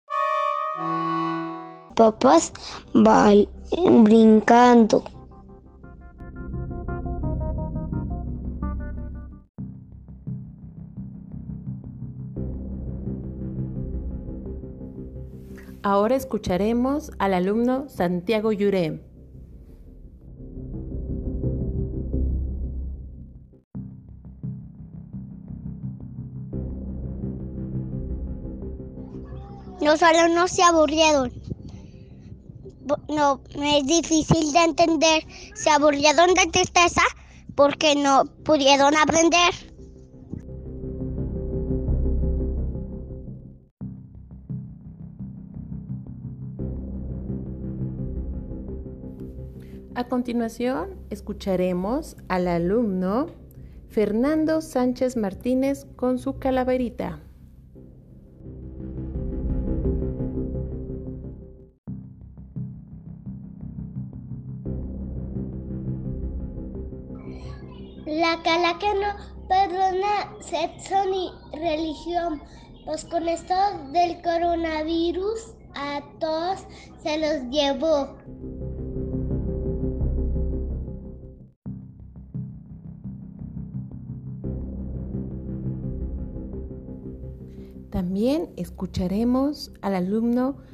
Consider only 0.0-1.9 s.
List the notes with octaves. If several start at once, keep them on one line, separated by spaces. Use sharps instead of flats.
D5 D#5 C#6
E3 F#4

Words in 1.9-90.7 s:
papás brincando. Ahora escucharemos al alumno Santiago Yurem. Los alumnos se aburrieron. No, es difícil de entender. Se aburrieron de tristeza porque no pudieron aprender. A continuación, escucharemos al alumno Fernando Sánchez Martínez con su calaverita. La calaca no perdona sexo ni religión, pues con esto del coronavirus a todos se los llevó. También escucharemos al alumno